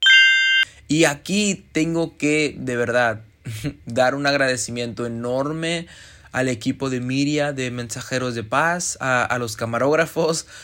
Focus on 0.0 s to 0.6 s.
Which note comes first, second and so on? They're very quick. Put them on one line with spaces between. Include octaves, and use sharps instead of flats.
G7 G6 C7 F7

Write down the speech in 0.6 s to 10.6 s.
Y aquí tengo que, de verdad, dar un agradecimiento enorme al equipo de Miria de Mensajeros de Paz, a, los camarógrafos,